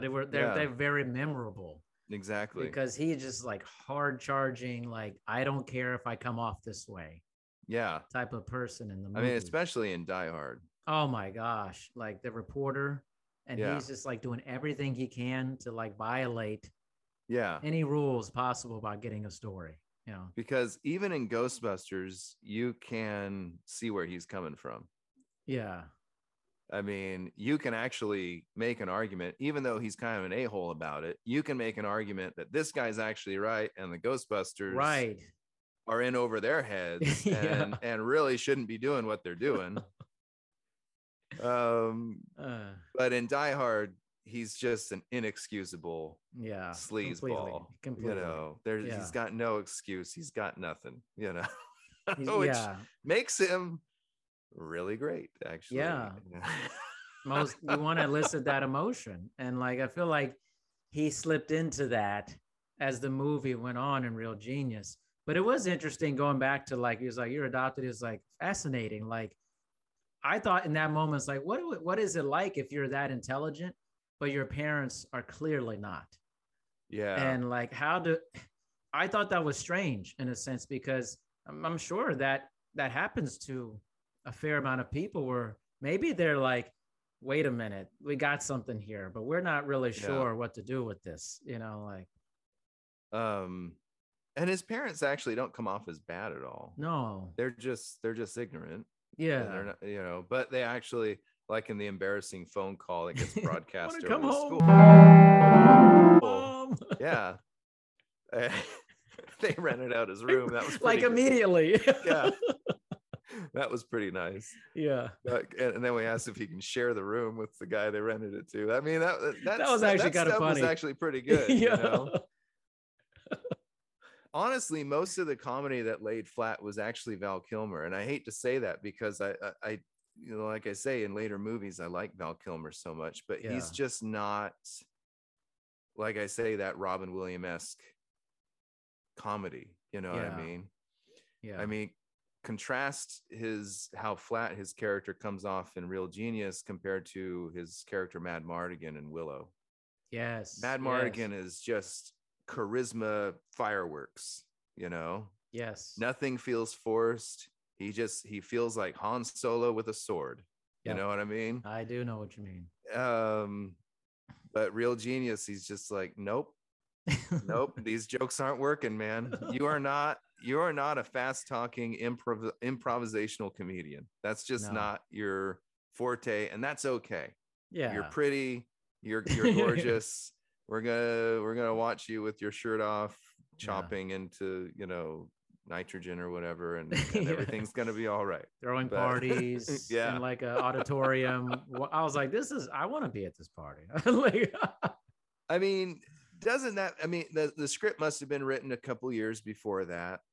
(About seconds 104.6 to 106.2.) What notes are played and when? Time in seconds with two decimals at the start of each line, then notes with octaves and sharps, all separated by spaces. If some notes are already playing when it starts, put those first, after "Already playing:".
Already playing: E3
104.68 G3
104.78 G#3
104.89 G3
105.41 D#3 G3
105.50 F#3 A3
105.60 A#3
105.65 G3 C4
105.77 F3 A3
105.95 D#4
106.02 E4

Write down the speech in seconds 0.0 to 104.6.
it were they're Yeah. they're very memorable exactly. because he's just like hard charging, like I don't care if I come off this way yeah, type of person in the I mean, especially in Die Hard. oh my gosh, like the reporter, and Yeah. he's just like doing everything he can to like violate Yeah, any rules possible about getting a story. You know, because even in Ghostbusters, you can see where he's coming from. yeah, I mean, you can actually make an argument, even though he's kind of an a hole about it. You can make an argument that this guy's actually right, and the Ghostbusters right. are in over their heads Yeah. and and really shouldn't be doing what they're doing. um, Uh, but in Die Hard, he's just an inexcusable yeah, sleaze completely, completely. You know, there's Yeah. he's got no excuse. He's got nothing. You know, which yeah, makes him really great. Actually, Yeah. most you want to elicit that emotion and like i feel like he slipped into that as the movie went on in real genius but it was interesting going back to like he was like you're adopted is like fascinating like i thought in that moment it's like what what is it like if you're that intelligent but your parents are clearly not yeah. and like how do i thought that was strange in a sense because I'm, I'm sure that that happens to a fair amount of people where maybe they're like wait a minute we got something here but we're not really Yeah. sure what to do with this you know like um, and his parents actually don't come off as bad at all. no They're just they're just ignorant. And yeah they're not, you know, but they actually like in the embarrassing phone call that gets broadcast over come home school.